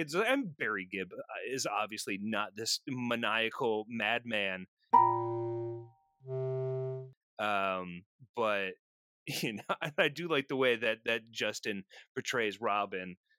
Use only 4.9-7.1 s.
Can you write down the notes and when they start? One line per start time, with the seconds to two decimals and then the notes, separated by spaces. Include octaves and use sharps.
4.93 A#2 G5 A#5 B5
6.22 C3